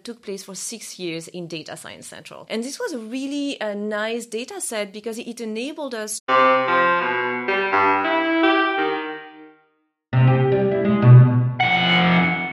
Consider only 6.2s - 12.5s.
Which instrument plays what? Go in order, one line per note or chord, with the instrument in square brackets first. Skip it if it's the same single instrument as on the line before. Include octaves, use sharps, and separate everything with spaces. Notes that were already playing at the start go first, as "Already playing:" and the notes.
[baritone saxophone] C3
F3
B2
G3
G2
E4
G4
D#3
[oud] C3
G4
G3
E4
G#3
B2
[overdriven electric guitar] F2 F#5